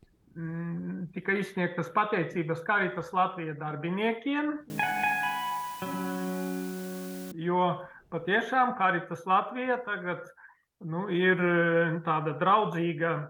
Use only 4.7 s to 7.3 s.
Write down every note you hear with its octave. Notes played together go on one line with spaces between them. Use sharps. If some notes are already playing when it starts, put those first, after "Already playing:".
Already playing: D#3 G#3 C#4
G#5
F#5
G#5
B5
F#3 C#4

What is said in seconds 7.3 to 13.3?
jo patiešām Karitas Latvija tagad nu, ir e, tāda draudzīga